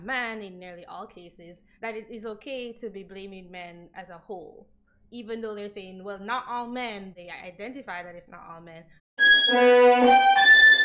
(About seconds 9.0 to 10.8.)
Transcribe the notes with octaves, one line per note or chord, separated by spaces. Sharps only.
G#6
B3
G5
A6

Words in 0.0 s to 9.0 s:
man in nearly all cases, that it is okay to be blaming men as a whole. Even though they're saying, well, not all men, they identify that it's not all men,